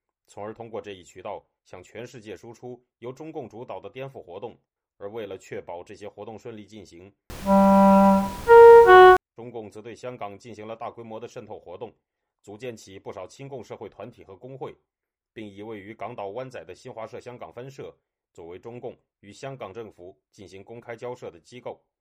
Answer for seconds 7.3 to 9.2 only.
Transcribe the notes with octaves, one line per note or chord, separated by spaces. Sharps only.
G3
A#4
F#4